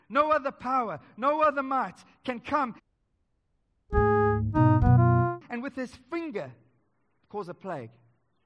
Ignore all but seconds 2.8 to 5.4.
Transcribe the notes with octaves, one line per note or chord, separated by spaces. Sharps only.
D2 G#2 G#4
G#2 B2 D#4
F#2 B2 B3
F4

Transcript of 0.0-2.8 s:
No other power, no other might can come